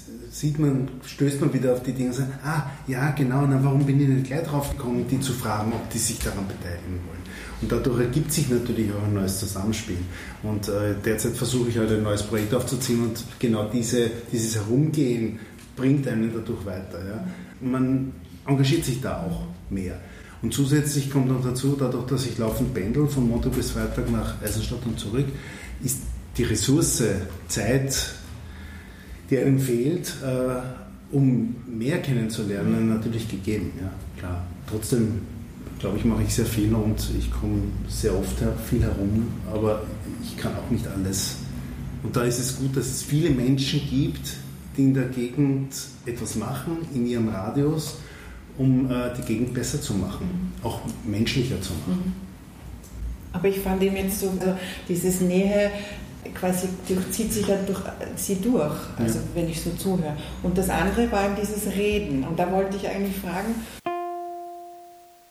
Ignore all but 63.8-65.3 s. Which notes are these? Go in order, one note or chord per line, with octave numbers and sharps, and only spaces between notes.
F4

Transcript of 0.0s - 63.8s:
sieht man, stößt man wieder auf die Dinge und sagt, ah, ja, genau, na, warum bin ich nicht gleich drauf gekommen, die zu fragen, ob die sich daran beteiligen wollen. Und dadurch ergibt sich natürlich auch ein neues Zusammenspiel. Und äh, derzeit versuche ich halt ein neues Projekt aufzuziehen und genau diese, dieses Herumgehen bringt einen dadurch weiter. Ja. Man engagiert sich da auch mehr. Und zusätzlich kommt noch dazu, dadurch, dass ich laufend pendel von Montag bis Freitag nach Eisenstadt und zurück, ist die Ressource Zeit, die einem fehlt, äh, um mehr kennenzulernen, natürlich gegeben. Ja, klar. Trotzdem glaube ich, mache ich sehr viel und ich komme sehr oft viel herum, aber ich kann auch nicht alles. Und da ist es gut, dass es viele Menschen gibt, die in der Gegend etwas machen, in ihrem Radius, um äh, die Gegend besser zu machen, auch menschlicher zu machen. Mhm. Aber ich fand eben jetzt so, also dieses Nähe quasi durchzieht sich ja durch sie durch, also ja. wenn ich so zuhöre. Und das andere war eben dieses Reden. Und da wollte ich eigentlich fragen,